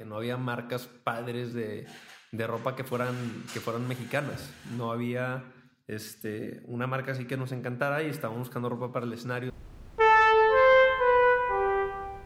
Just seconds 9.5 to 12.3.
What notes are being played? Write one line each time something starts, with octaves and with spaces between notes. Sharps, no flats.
A4
C5
B4
G4